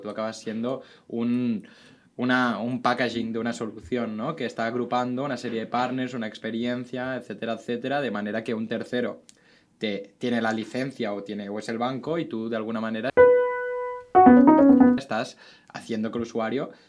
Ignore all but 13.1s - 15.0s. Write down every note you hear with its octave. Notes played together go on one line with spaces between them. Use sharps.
B4
F#4
B3
C#4
D#4
C#4
B3
B3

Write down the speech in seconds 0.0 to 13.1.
Tú acabas siendo un, una, un packaging de una solución, ¿no? Que está agrupando una serie de partners, una experiencia, etcétera, etcétera, de manera que un tercero te, tiene la licencia o, tiene, o es el banco y tú de alguna manera